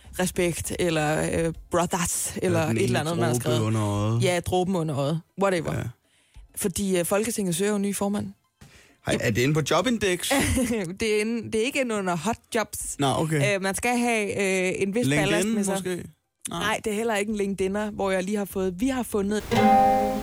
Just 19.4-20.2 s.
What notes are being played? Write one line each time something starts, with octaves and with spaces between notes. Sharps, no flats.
A#3
G#3 C4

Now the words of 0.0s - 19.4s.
Respekt, eller øh, Brothers, eller Den et eller andet, man har skrevet. Under øjet. Ja, dråben under øjet. Whatever. Ja. Fordi øh, Folketinget søger jo en ny formand. Hej, er det inde på Jobindex? det, er en, det er ikke inde under hot jobs. Nå, okay. Øh, man skal have øh, en vis ballast LinkedIn med sig. måske? Nej, det er heller ikke en LinkedIn'er, hvor jeg lige har fået, vi har fundet